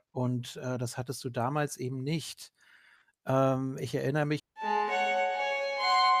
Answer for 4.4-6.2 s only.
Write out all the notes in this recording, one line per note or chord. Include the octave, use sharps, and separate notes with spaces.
G#3 A5
C#5 F#5
C#5 G#5
F#5 C6